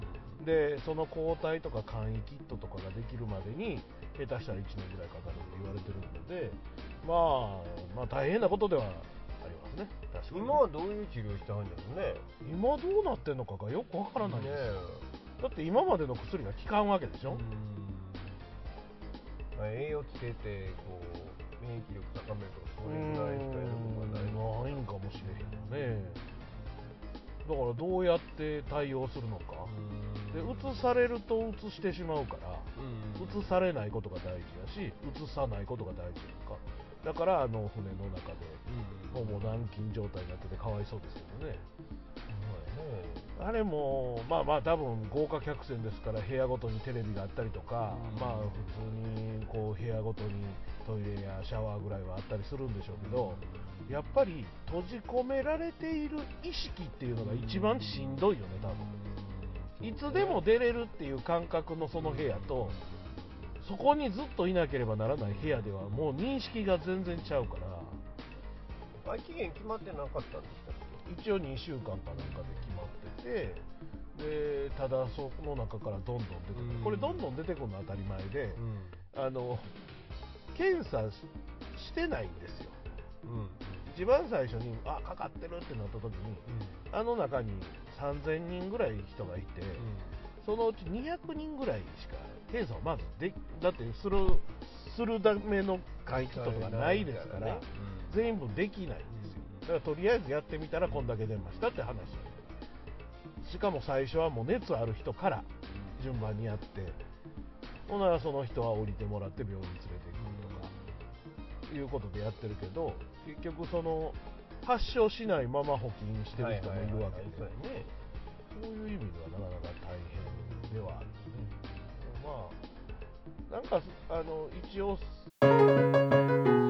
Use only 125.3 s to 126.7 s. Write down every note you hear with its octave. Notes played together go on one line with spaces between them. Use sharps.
C#3 C#5
A#4
G#4
C#5
C#3 B4
C#5
C#3 C#5
B4
B2 G#4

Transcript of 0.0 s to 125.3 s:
でその抗体とか簡易キットとかができるまでに 下手したら1年ぐらいかかるって言われてるので、まあ、まあ大変なことではありますね。確かに今はどういう治療してはんねんね。今どうなってんのかがよくわからないんです。よ、ねだって今までの薬が効かんわけでしょ、まあ、栄養つけてこう免疫力高めるとかそれぐらいしかやることがない。うん。ないんかもしれへんよね。だからどうやって対応するのかで移されると移してしまうから移されないことが大事だし移さないことが大事やんか。だからあの船の中でもうもう軟禁状態になっててかわいそうですけどねあれもまあまあ多分豪華客船ですから部屋ごとにテレビがあったりとか、うんまあ普通にこう部屋ごとにトイレやシャワーぐらいはあったりするんでしょうけど、やっぱり閉じ込められている意識っていうのが一番しんどいよね多分いつでも出れるっていう感覚のその部屋とそこにずっといなければならない部屋ではもう認識が全然ちゃうからあ期限決まってなかったんでしたっ 一応2週間かなんかで決まってて でただその中からどんどん出てくうん。るこれどんどん出てくるのは当たり前で、けあの検査ししてないんですよ。うん一番最初にあかかってるってなった時にあの中に 3000人ぐらい人がいて、そのうち200人ぐらいしか 検査をまずでだってするするための簡易キットとかないですから、全部できないんですよ。だからとりあえずやってみたらこんだけ出ましたって話しかも最初はもう熱ある人から順番にやってほんならその人は降りてもらって病院に連れていうことでやってるけど結局その発症しないまま補菌してる人もいるわけで、はいはいはいそうやねそういう意味ではなかなか大変ではあるまあなんかあの一応